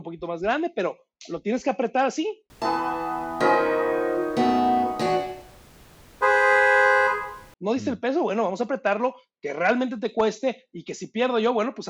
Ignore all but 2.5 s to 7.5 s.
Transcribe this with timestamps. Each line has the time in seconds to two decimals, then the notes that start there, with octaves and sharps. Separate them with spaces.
2.62 E3 B3 A5
3.40 D#3 F3 C#4 D#4
4.37 F#2 A3 B3
4.99 E3 D4 F#4
6.22 G#4 B4 C5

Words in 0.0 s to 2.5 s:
poquito más grande, pero lo tienes que apretar así.